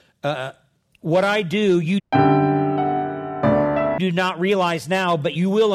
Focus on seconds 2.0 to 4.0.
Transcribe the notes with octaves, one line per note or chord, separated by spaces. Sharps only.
F#2 D3 G3 G5
F#5
D2 D3 A3 D5
E5